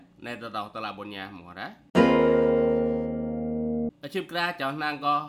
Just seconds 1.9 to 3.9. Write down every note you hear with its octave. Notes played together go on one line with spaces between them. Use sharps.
D#2 A#3 C4 F4 G#4 B4